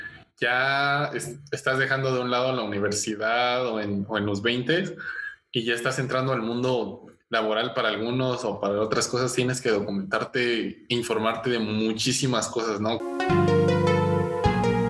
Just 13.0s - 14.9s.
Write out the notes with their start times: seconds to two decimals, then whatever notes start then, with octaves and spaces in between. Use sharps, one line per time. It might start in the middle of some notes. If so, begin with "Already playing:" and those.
Already playing: C#4 F4
13.20 F#4
13.29 G2 D3 F3 F4
13.48 A#4
13.68 B4
13.87 A4
14.44 A#1 A#2 F#3 A#3 G#4
14.63 A#4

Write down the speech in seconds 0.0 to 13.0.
ya estás dejando de un lado la universidad o en, los 20 y ya estás entrando al mundo laboral para algunos o para otras cosas, tienes que documentarte, informarte de muchísimas cosas, ¿no?